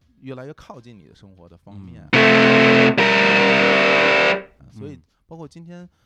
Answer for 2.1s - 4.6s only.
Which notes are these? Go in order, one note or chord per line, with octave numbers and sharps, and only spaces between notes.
C3 A3
G3 A#4